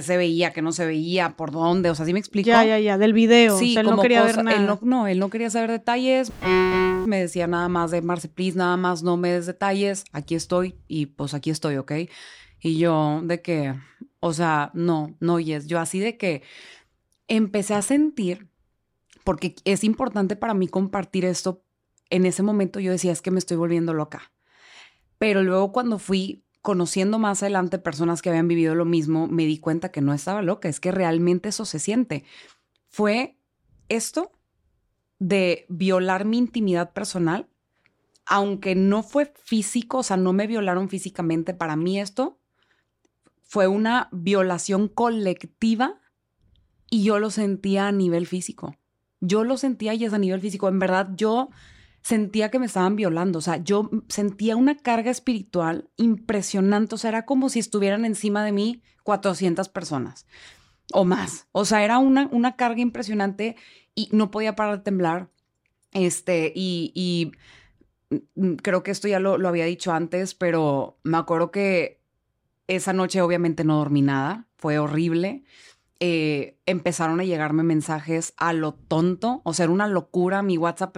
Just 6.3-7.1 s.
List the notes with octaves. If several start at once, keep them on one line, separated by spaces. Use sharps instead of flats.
F#3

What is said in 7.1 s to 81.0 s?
Me decía nada más de Marce, please, nada más no me des detalles. Aquí estoy y pues aquí estoy, ¿ok? Y yo de que, o sea, no, no, yes. Yo así de que empecé a sentir, porque es importante para mí compartir esto. En ese momento yo decía, es que me estoy volviendo loca. Pero luego cuando fui conociendo más adelante personas que habían vivido lo mismo, me di cuenta que no estaba loca, es que realmente eso se siente. Fue esto de violar mi intimidad personal, aunque no fue físico, o sea, no me violaron físicamente, para mí esto fue una violación colectiva y yo lo sentía a nivel físico. Yo lo sentía y es a nivel físico. En verdad, yo sentía que me estaban violando. O sea, yo sentía una carga espiritual impresionante. O sea, era como si estuvieran encima de mí 400 personas o más. O sea, era una, una carga impresionante y no podía parar de temblar. Este, y, y mm, creo que esto ya lo, lo había dicho antes, pero me acuerdo que esa noche obviamente no dormí nada. Fue horrible eh, empezaron a llegarme mensajes a lo tonto, o sea, era una locura, mi WhatsApp,